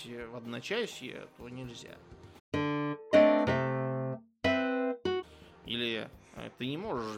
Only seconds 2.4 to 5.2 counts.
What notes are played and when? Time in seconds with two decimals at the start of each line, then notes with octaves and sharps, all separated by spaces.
2.54 D3
3.13 A3 C4 D4 B4 C#5 D#5
3.47 C3 A3 E5
4.44 C4 B4 E5
5.05 F#4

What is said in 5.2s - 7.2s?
Или ты не можешь